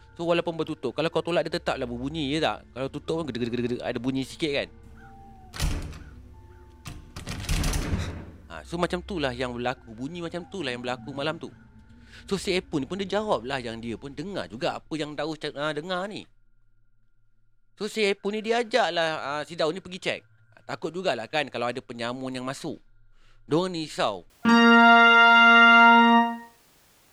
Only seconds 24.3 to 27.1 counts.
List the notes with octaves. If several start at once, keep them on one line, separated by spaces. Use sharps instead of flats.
A#3 F5 A#5